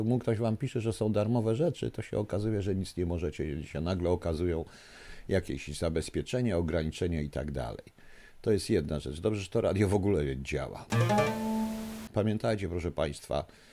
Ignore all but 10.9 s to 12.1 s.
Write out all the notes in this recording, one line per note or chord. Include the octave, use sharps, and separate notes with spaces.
A#2
F3
G#3
D3
A3